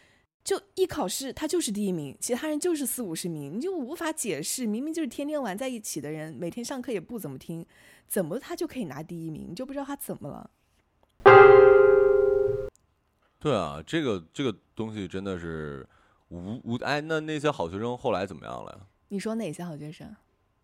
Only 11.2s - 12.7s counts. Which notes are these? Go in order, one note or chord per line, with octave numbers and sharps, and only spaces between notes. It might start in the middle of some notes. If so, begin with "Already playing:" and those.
G4 G#4 C5 F6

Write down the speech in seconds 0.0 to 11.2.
就一考试，他就是第一名，其他人就是四五十名，你就无法解释。明明就是天天玩在一起的人，每天上课也不怎么听，怎么他就可以拿第一名？你就不知道他怎么了？